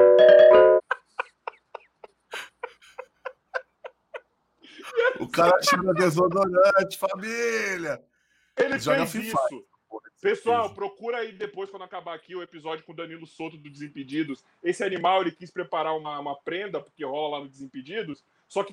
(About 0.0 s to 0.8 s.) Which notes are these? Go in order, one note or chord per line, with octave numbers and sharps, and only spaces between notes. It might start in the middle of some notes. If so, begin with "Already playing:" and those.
Already playing: F#4 B4 D5
D#5
D5
D#5
F#4 A4 C5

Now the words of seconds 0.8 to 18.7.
cara chama desodorante, família. ele Joga fez FIFA. isso. Pessoal, procura aí depois, quando acabar aqui, o episódio com o Danilo Souto do Desimpedidos. Esse animal, ele quis preparar uma, uma prenda, porque rola lá no Desimpedidos, só que